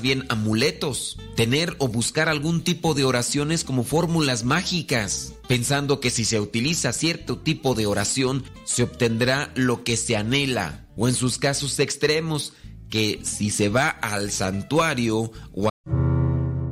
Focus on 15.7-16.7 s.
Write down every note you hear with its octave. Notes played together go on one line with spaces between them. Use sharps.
E2 C3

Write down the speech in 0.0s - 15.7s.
bien amuletos, tener o buscar algún tipo de oraciones como fórmulas mágicas, pensando que si se utiliza cierto tipo de oración se obtendrá lo que se anhela, o en sus casos extremos, que si se va al santuario o